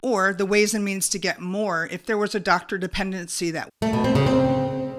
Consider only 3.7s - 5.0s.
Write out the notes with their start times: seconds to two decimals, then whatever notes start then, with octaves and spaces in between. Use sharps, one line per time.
3.82 A3
3.93 B2
4.04 C4
4.15 C#3
4.26 C4